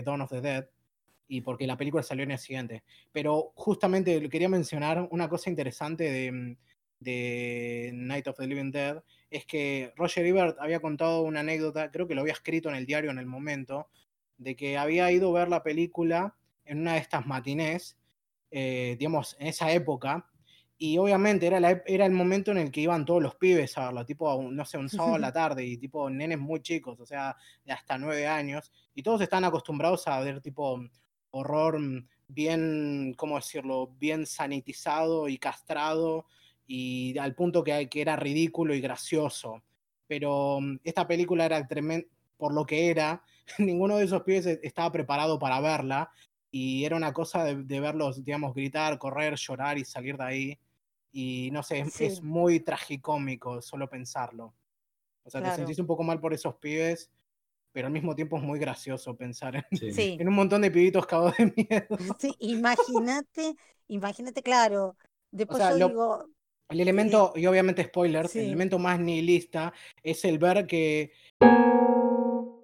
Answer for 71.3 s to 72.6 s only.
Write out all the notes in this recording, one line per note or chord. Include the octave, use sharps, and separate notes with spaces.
A#3 B3 C5 G#5